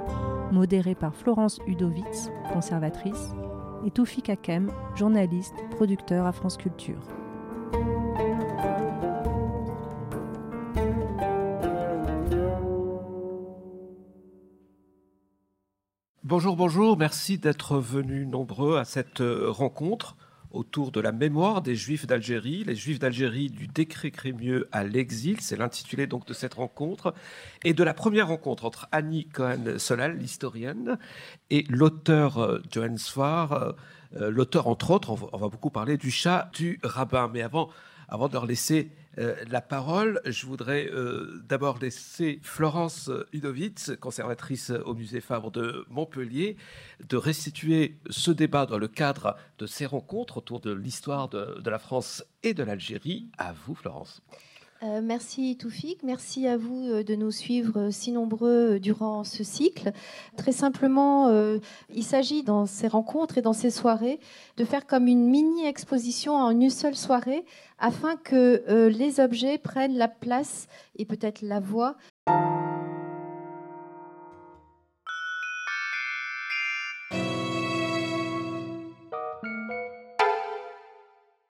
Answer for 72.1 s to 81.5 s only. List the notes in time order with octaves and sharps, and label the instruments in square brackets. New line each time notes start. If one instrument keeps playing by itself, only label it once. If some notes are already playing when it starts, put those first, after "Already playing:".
[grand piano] D#3 F3 [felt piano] F5 A5 A#5
[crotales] E6 F#6
D#7
D6 F6 G6 A6 C#7
F#6 C7 D7 D#7
C7 D7 D#7 F7
[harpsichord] B1 G#2 C#3 [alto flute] E4 [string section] E5 [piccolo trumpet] C#6
[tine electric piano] A#4 D#5 F#5 D6 D#6
A3 F6 C#7
B4 F5 C#7
[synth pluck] G#4 A4 B4 F5 G5 A5